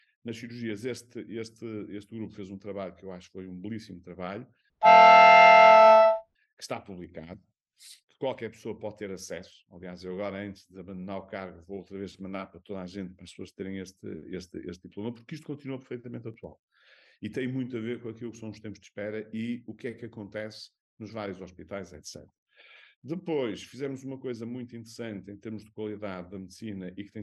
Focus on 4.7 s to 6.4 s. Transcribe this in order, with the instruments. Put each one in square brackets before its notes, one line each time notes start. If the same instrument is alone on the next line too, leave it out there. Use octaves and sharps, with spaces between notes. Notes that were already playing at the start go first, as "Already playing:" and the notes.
[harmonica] E5 F5 A5